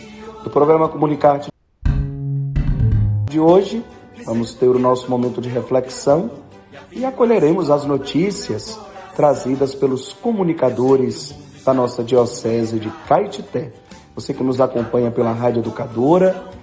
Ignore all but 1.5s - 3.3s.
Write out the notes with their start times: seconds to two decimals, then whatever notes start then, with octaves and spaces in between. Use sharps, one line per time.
1.85 C#3
2.56 C#3
2.67 C3
2.79 A2
2.91 G#2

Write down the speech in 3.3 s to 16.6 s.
de hoje, vamos ter o nosso momento de reflexão e acolheremos as notícias trazidas pelos comunicadores da nossa Diocese de Caetité. Você que nos acompanha pela Rádio Educadora,